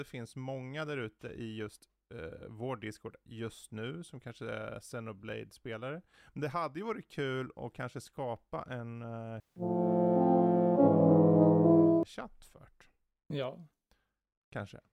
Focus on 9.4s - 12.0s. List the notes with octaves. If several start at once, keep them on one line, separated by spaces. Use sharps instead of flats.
A2 F3
C4
G#2 E3 C#4
D#4
D#4
E4